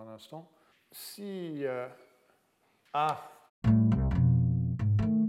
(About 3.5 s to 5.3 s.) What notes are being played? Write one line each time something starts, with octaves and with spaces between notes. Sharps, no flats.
A2 G3
C2
F2 B2
G#2
D#3 A3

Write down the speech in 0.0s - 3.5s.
un instant. Si euh, A